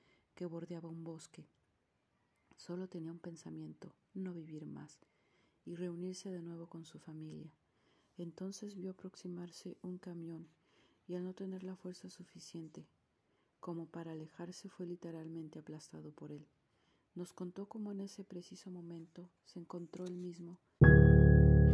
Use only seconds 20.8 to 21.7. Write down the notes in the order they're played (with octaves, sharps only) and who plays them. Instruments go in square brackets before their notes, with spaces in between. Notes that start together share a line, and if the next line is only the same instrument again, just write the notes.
[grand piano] D1 G#6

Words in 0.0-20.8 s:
que bordeaba un bosque. Solo tenía un pensamiento, no vivir más, y reunirse de nuevo con su familia. Entonces vio aproximarse un camión, y al no tener la fuerza suficiente como para alejarse fue literalmente aplastado por él. Nos contó cómo en ese preciso momento se encontró él mismo